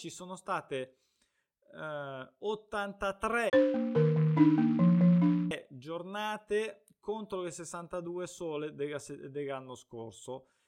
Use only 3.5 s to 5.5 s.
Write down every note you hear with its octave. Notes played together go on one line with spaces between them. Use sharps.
D4 C5
A#3
D#3 A#4
D#3
D4 D#4
A#3
F3
F3
D4